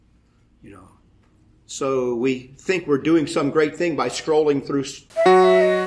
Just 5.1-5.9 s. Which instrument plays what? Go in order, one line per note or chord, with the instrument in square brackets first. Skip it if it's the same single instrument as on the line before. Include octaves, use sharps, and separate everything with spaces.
[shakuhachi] E5
[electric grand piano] F#3 F#4 [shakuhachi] F#5
[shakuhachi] E5
D#5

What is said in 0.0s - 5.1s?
You know. So we think we're doing some great thing by scrolling through,